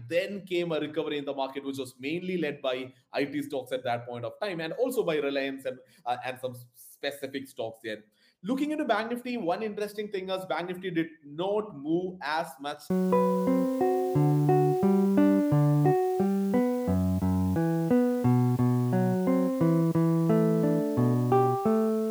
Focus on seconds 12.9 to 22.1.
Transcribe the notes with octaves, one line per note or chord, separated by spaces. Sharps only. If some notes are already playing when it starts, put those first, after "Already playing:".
Already playing: F#3
B4
C4
F#4
D3
F#4
G3
D4
D3
F#4
G3
B3
F#2
F#2
E3
B3
B2
B2
F#3
C4
E3
E3
A3
D4
B2
G4
A3